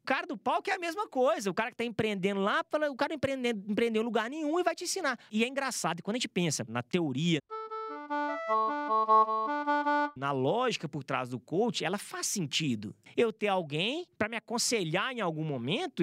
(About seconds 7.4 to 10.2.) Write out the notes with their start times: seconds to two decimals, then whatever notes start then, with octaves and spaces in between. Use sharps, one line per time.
7.51 A4
7.70 A4
7.90 D4
8.10 D4
8.29 E5
8.49 A3
8.68 D4
8.88 A3
9.07 A3
9.26 A3
9.47 D4
9.66 D4
9.85 D4